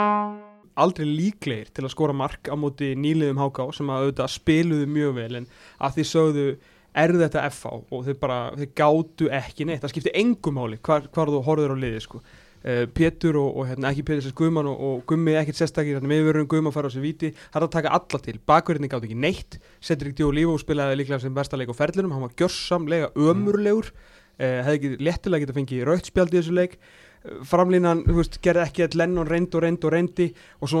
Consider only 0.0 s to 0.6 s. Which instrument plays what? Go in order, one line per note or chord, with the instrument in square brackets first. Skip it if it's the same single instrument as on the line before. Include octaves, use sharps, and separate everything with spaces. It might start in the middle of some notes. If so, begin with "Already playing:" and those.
Already playing: [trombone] G#3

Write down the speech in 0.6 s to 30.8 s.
aldrei líklegir til að skora mark á móti nýliðum HK sem að auðvitað spiluðu mjög vel en að því sögðu er þetta FH og þeir bara, þeir gátu ekki neitt. Það skipti engum máli hvar, hvar þú horfður á liði sko. Uh, Pétur og, og hérna, ekki Pétur sérst Guðmann og, og Gummi ekkert sérstakir hérna, meðverðum Guðmann fara á sér víti. Það er að taka alla til, bakverðinni gátt ekki neitt. Cedric Díolífó spilaði líklega sem besta leik á ferlinum, hann var gjörsamlega ömurlegur uh, hefði ekki léttilega getað fengið rautspjald í þessu leik. Uh, framlínan, þú veist, gerði ekki að Lennon reynd og reynd og reyndi og svo